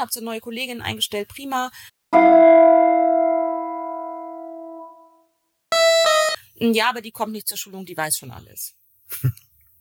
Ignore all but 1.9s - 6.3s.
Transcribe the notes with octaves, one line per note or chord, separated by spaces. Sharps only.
E4 F5 F#5
E5
D#5